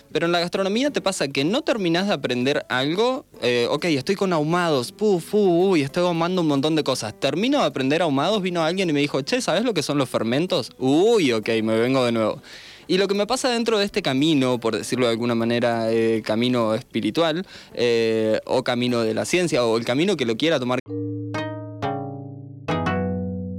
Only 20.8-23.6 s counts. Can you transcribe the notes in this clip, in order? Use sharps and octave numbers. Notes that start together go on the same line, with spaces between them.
A2 D4 A#4
D#4 D#5
C#3 G3
F#2 E3 B3 D#4 G#4
F#3 E4 F#4 B4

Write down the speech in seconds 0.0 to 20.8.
pero en la gastronomía te pasa que no terminás de aprender algo, eh, ok, estoy con ahumados, puf, uy, estoy ahumando un montón de cosas. Termino de aprender ahumados, vino alguien y me dijo, che, ¿sabes lo que son los fermentos? Uy, ok, me vengo de nuevo. Y lo que me pasa dentro de este camino, por decirlo de alguna manera, eh, camino espiritual, eh, o camino de la ciencia, o el camino que lo quiera tomar